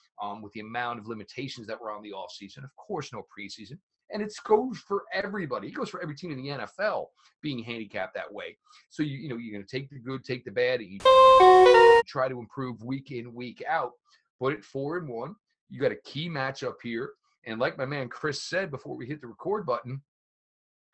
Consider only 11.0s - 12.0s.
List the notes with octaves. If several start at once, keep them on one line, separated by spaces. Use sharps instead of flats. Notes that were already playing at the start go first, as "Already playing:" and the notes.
C5
F#4
B4
A#4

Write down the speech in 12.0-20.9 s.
try to improve week in, week out. Put it four and one. You got a key matchup here, and like my man Chris said before we hit the record button,